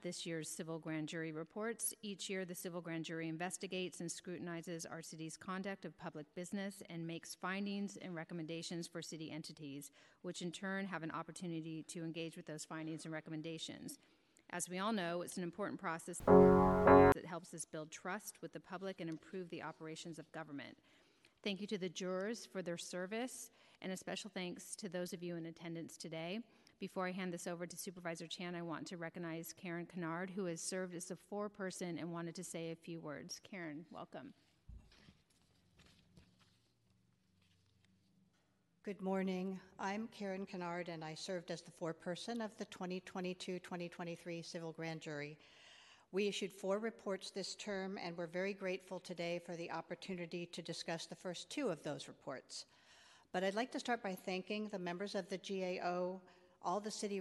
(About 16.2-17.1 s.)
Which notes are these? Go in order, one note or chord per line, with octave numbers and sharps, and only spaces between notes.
F#2 C#3 F#3
F#2 C#3 F#3